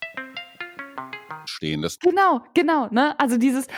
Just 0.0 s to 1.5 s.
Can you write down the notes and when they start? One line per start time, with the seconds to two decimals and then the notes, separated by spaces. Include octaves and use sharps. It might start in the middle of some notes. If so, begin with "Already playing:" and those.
0.02 E5
0.17 C4
0.37 F5
0.61 F4
0.79 C#4
0.98 C3
1.13 G#4
1.31 D#3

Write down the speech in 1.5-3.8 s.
stehen. Das genau, genau. Ne? Also dieses